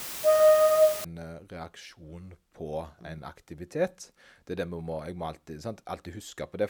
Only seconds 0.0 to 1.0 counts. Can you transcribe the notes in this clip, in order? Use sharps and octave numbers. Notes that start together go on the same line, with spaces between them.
D#5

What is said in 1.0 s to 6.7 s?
en eh, reaksjon på en aktivitet. Det er det vi må, jeg må alltid, sant, alltid huske på det.